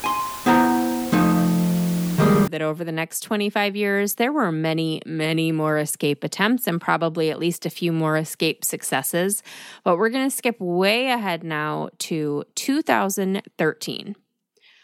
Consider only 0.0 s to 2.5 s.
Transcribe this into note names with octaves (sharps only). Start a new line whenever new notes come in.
G#5 C6
B3 E4 C5 A#5
F3 A3 D#4
D#3 F3 G3 G#3 A#3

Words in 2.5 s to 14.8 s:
that over the next 25 years, there were many, many more escape attempts and probably at least a few more escape successes. But we're going to skip way ahead now to 2013.